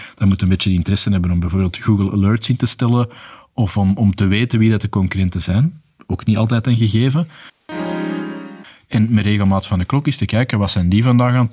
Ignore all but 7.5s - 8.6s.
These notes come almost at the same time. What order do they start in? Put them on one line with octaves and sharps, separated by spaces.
D#4 F3 G#3 G3 C#4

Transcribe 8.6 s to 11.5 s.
En met regelmaat van de klok is te kijken, wat zijn die vandaag aan het